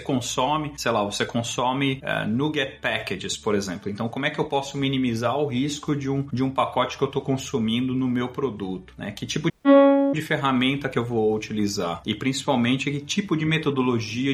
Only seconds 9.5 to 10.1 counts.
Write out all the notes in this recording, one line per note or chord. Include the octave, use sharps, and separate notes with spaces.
C#4